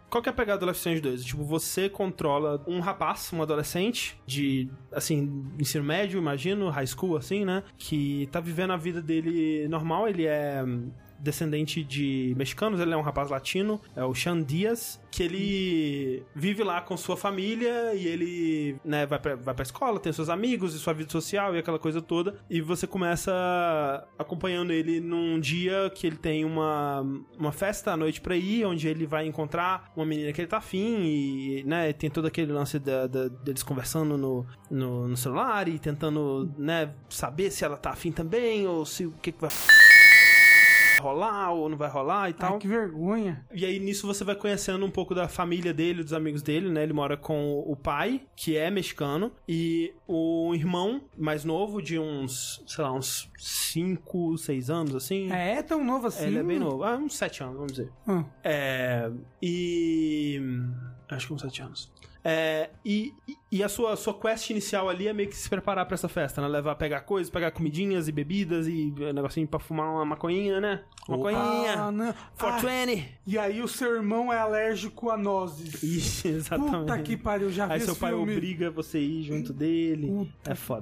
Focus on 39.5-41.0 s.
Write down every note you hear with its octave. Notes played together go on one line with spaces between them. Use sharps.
A6
A#6
C#7
C#7
B6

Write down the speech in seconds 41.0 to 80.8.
rolar ou não vai rolar e tal. Ai, que vergonha. E aí nisso você vai conhecendo um pouco da família dele, dos amigos dele, né? Ele mora com o pai, que é mexicano, e o irmão mais novo, de uns, sei lá, uns 5, 6 anos, assim. É, é tão novo assim? Ele é bem novo. Ah, uns 7 anos, vamos dizer. Ah, É. E. Acho que uns 7 anos. É, e, e a sua, sua quest inicial ali é meio que se preparar pra essa festa, né? Levar, pegar coisas, pegar comidinhas e bebidas e um negocinho pra fumar uma maconhinha, né? Maconhinha! Ah, não. 420! E aí o seu irmão é alérgico a nozes. Isso, exatamente. Puta que pariu, já vi Aí seu pai filme. obriga você a ir junto dele. Puta é que foda.